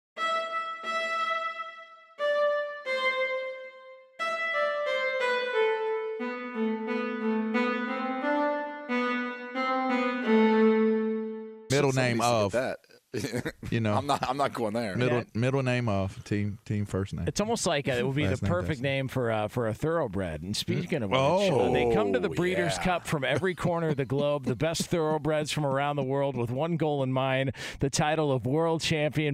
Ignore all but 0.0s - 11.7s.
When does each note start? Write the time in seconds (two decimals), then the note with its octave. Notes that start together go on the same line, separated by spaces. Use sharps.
0.17 E5
0.85 E5
2.19 D5
2.86 C5
4.20 E5
4.53 D5
4.86 C5
5.20 B4
5.54 A4
6.20 B3
6.55 A3
6.87 B3
7.21 A3
7.54 B3
7.88 C4
8.22 D4
8.89 B3
9.55 C4
9.90 B3
10.23 A3